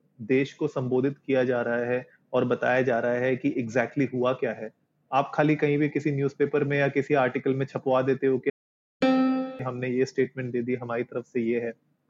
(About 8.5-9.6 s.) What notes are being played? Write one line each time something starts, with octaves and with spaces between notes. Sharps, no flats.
C4